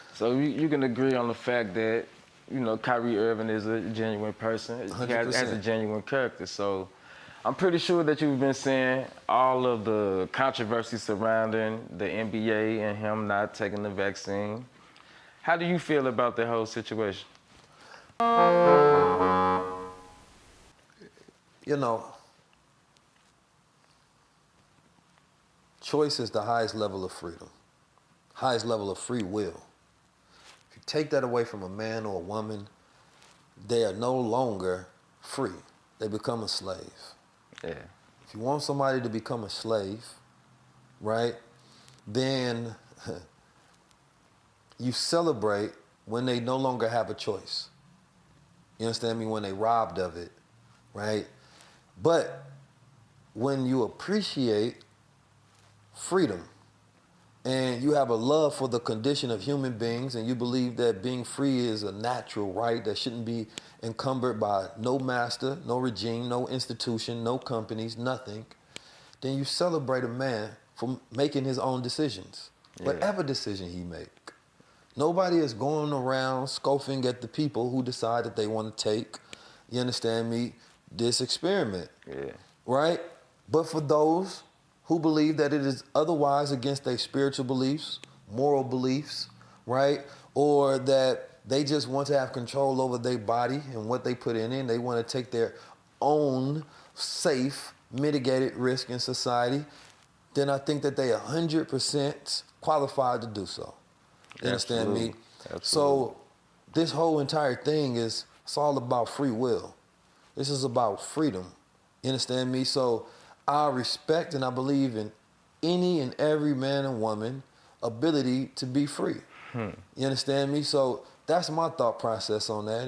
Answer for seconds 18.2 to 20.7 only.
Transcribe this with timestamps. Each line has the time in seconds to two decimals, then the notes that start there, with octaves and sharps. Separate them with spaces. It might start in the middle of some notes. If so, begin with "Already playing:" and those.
Already playing: A#3
18.37 F3
18.65 D3
18.91 F#2
19.18 F#2